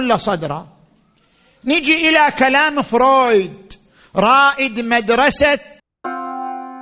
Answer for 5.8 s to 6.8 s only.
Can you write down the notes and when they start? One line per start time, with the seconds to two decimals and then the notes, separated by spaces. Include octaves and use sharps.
6.04 C4 F4 F#5 G5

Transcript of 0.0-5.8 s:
ملا صدره نجي إلى كلام فرويد رائد مدرسة